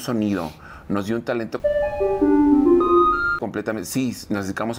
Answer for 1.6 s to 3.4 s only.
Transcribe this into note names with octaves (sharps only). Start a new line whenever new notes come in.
D5
G#5
G4
D4
C4
F4
D#6
D#6
F6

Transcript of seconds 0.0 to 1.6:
sonido, nos dio un talento